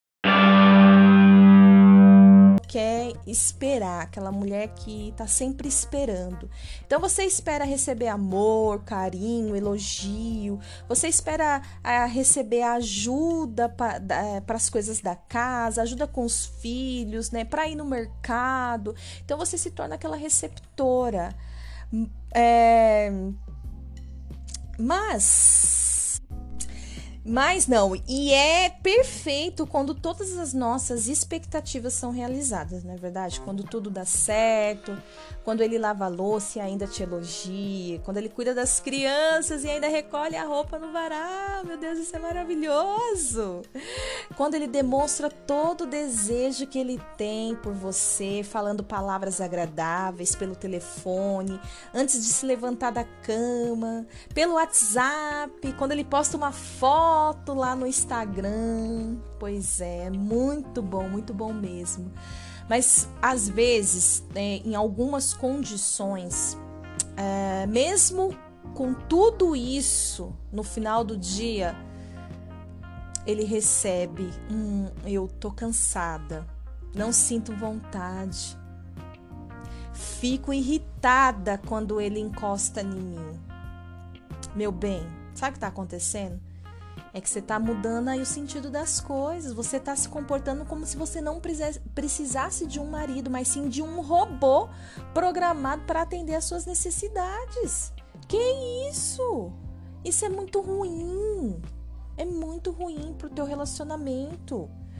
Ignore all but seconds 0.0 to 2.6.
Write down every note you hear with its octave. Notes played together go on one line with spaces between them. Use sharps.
G2 D5